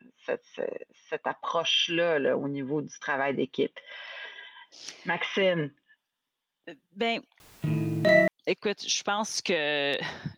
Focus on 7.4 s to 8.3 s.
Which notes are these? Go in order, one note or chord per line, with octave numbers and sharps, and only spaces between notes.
A2 D#3
F#3 E4 D#5 E5 B6